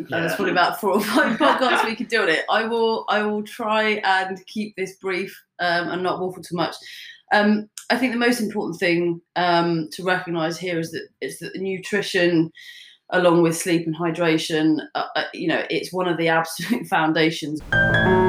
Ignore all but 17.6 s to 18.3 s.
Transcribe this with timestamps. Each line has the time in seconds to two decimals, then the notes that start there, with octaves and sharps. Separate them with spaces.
17.72 A1 G6
17.90 A2 G#6
18.06 F#3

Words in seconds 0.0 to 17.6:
and there's probably about four or five podcasts we could do on it. I will, I will try and keep this brief um, and not waffle too much. Um, I think the most important thing um, to recognise here is that is that the nutrition, along with sleep and hydration, uh, uh, you know, it's one of the absolute foundations